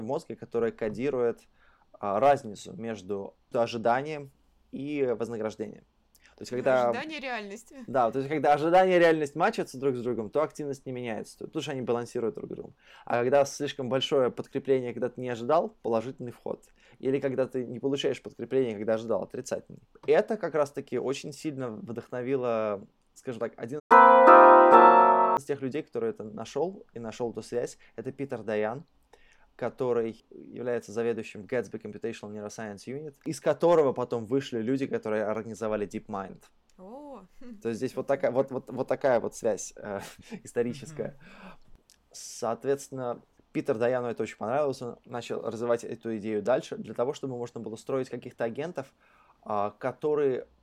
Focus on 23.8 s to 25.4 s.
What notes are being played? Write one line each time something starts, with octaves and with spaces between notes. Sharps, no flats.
A#3 C4 B4
D#4 F4 G4 E5
F#3 A#3 E5 A5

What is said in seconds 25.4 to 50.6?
из тех людей, который это нашел и нашел эту связь, это Питер Даян, который является заведующим Gatsby Computational Neuroscience Unit, из которого потом вышли люди, которые организовали DeepMind. О. То есть здесь вот такая вот, вот, вот такая вот связь э, историческая. Соответственно, Питер Даяну это очень понравилось, он начал развивать эту идею дальше, для того, чтобы можно было строить каких-то агентов, э, которые